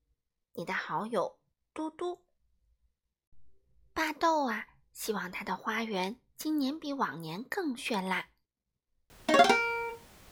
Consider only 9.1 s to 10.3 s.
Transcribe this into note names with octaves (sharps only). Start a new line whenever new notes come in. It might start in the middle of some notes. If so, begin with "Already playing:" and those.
D#4
C#5
F5
G5
A#4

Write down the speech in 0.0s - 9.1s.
你的好友嘟嘟，巴豆啊，希望他的花园今年比往年更绚烂。